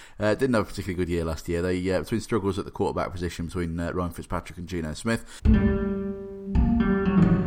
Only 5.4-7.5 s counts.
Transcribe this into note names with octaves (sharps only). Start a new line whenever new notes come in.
A3
G3
A#3
G3
F#3
D#3
F#3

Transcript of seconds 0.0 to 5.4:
uh, didn't have a particularly good year last year. They uh, between struggles at the quarterback position between uh, Ryan Fitzpatrick and Geno Smith,